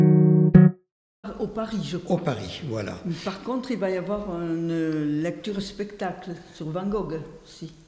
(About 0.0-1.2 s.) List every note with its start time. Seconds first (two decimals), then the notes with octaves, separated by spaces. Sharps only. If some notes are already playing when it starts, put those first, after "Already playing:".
Already playing: D#3 F#3
0.55 D#3 F#3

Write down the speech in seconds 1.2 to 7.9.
au, Paris, je crois. Au Paris, voilà. Par contre, il va y avoir une lecture-spectacle sur Van Gogh aussi.